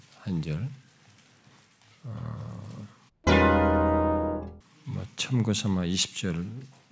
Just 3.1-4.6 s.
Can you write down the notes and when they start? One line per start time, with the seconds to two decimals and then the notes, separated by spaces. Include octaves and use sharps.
3.27 E1 E2 G3 C#4 D#4 F4 A#4 B4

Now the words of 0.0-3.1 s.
한 절. 어,